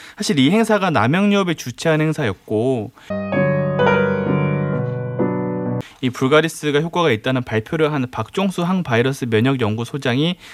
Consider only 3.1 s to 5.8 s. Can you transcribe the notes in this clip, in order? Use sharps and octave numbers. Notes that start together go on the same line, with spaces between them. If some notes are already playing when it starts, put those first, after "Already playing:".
Already playing: G2 D#5
D3 F#3 C#5
G2 B4
A#4
B4
D3 F#3
B2
F#3 B3 D4
B2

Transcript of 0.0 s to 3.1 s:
사실 이 행사가 남양유업이 주최한 행사였고